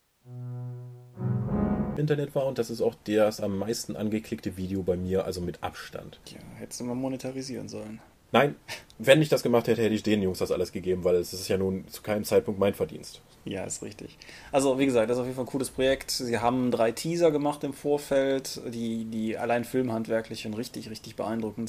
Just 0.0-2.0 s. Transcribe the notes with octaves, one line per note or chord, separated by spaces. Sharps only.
B2
G#2 B2 F#3
G1 D2 C#3 F3 G#3 B3